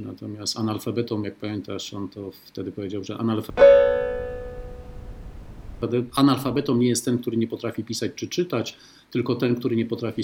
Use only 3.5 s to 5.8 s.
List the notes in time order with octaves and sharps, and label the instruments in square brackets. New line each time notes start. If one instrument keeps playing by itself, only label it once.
[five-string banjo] B3 A4 C#5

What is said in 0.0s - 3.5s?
natomiast analfabetą, jak pamiętasz, on to wtedy powiedział, że